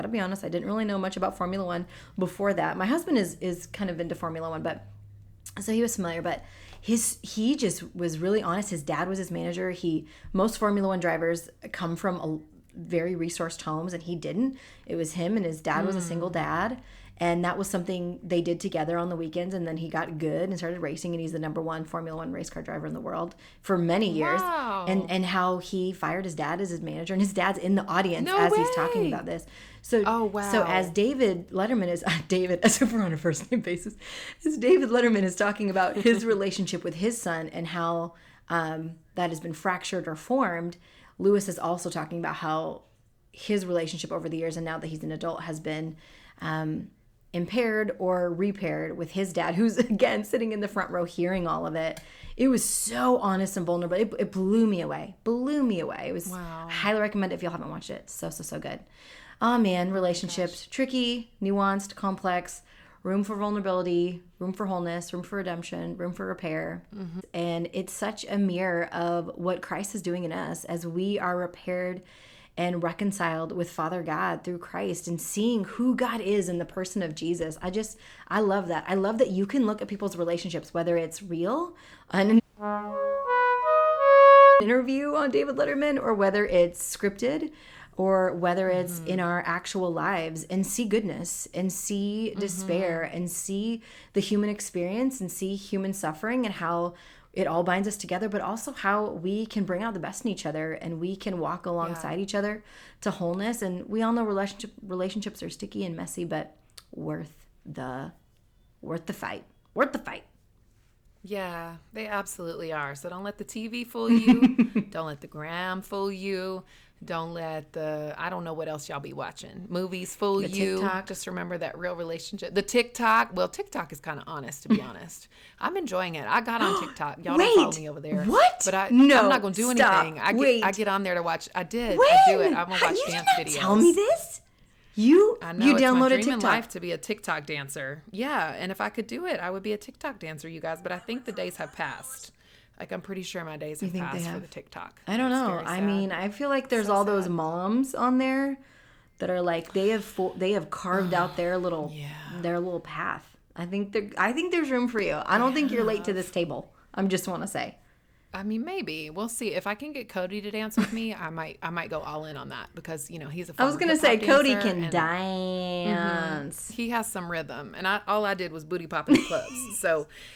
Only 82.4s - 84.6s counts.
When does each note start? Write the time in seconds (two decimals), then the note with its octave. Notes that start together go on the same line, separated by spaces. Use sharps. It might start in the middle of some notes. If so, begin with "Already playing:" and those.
82.60 G#3
82.89 C#5
83.27 B4
83.65 D#5
83.98 C#5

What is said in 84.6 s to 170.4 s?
interview on David Letterman or whether it's scripted or whether it's mm-hmm. in our actual lives and see goodness and see mm-hmm. despair and see the human experience and see human suffering and how it all binds us together, but also how we can bring out the best in each other and we can walk alongside yeah. each other to wholeness. And we all know relationship relationships are sticky and messy, but worth the worth the fight. Worth the fight. Yeah, they absolutely are. So don't let the TV fool you. don't let the gram fool you. Don't let the I don't know what else y'all be watching. Movies fool the you. TikTok. Just remember that real relationship. The TikTok. Well, TikTok is kind of honest to be mm. honest. I'm enjoying it. I got on TikTok. Y'all Wait, don't follow me over there. What? But I no, I'm not gonna do stop. anything. I get I get on there to watch. I did. When? I do it. I'm gonna watch you dance videos. Tell me this. You I know, you it's downloaded my dream TikTok. in life to be a TikTok dancer. Yeah, and if I could do it, I would be a TikTok dancer, you guys. But I think the days have passed. Like I'm pretty sure my days have passed have? for the TikTok. I don't know. I mean, I feel like there's so all sad. those moms on there that are like they have fo- they have carved out their little yeah. their little path. I think there I think there's room for you. I don't yeah. think you're late to this table. I'm just want to say. I mean, maybe we'll see. If I can get Cody to dance with me, I might, I might go all in on that because you know he's a. I was gonna say Cody can dance. Mm-hmm, he has some rhythm, and I all I did was booty pop in the clubs. so,